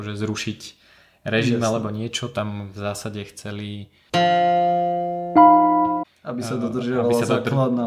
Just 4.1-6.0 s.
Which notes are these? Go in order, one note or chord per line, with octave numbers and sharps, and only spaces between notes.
F3
D#4 F5 B5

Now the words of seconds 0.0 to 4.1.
že zrušiť režim Jasne. alebo niečo, tam v zásade chceli